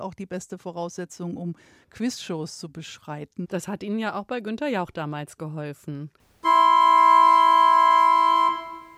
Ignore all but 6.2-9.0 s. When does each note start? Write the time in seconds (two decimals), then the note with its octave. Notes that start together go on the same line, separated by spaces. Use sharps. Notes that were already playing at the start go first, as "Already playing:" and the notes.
6.44 E4 C6